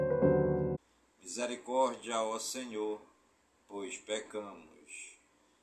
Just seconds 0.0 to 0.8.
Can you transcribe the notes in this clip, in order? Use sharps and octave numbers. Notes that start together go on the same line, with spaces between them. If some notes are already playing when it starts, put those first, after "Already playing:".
Already playing: D#2 D3 F#3 C5 C#5
B4
D#2 D3 F#3 C5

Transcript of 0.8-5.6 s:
Misericórdia, ó Senhor, pois pecamos.